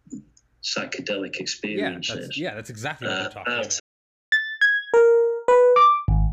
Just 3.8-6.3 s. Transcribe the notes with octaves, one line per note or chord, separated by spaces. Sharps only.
A6
G#6
A#4
B4
D6
G#1